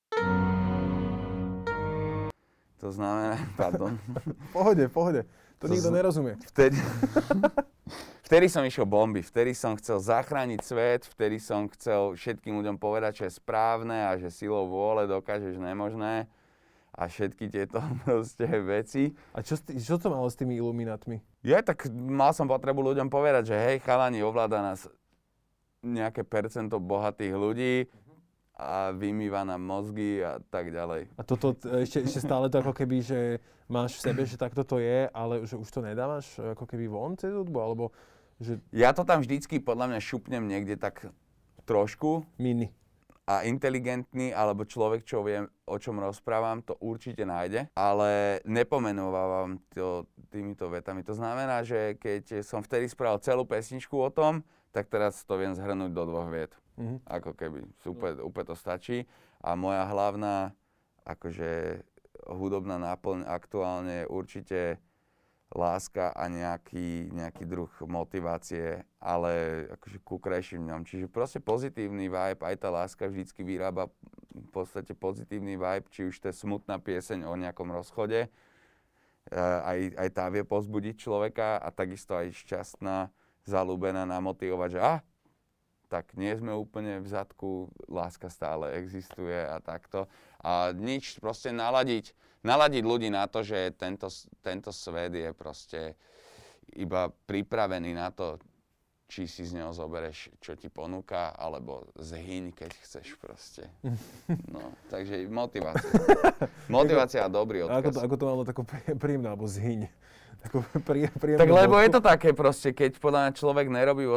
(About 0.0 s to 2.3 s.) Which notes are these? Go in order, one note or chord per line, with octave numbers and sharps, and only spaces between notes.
A4
G#1 F#2 C#3 F#3 B3 A#4
G#1 G2 D#3 A#4